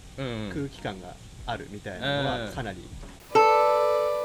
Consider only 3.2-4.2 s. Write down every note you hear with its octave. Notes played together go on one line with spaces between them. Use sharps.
A4 B4 D5